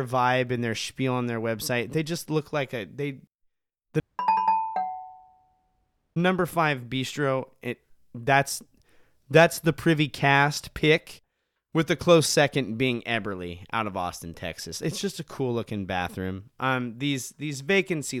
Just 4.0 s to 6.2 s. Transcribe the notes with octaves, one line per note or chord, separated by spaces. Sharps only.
B5
A5
B5
A5
F#5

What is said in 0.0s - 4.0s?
vibe and their spiel on their website, they just look like a they the